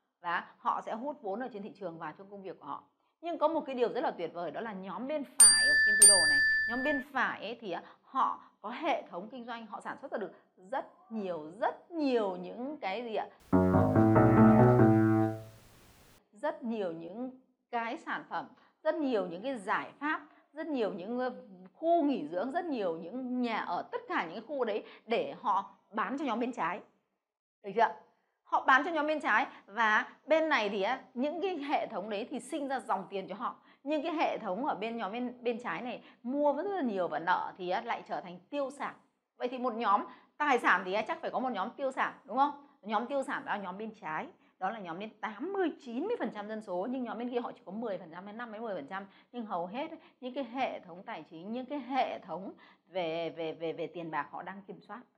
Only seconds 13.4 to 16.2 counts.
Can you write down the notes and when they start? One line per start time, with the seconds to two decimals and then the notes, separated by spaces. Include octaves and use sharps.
13.53 F#2
13.73 G#1
13.95 A2
14.15 B1
14.37 A3
14.59 B2
14.79 A2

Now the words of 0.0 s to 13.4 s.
Và họ sẽ hút vốn ở trên thị trường vào trong công việc của họ nhưng có một cái điều rất là tuyệt vời, đó là nhóm bên phải ở kim tứ đồ này. Nhóm bên phải ấy thì họ có hệ thống kinh doanh, họ sản xuất ra được rất nhiều rất nhiều những cái gì ạ?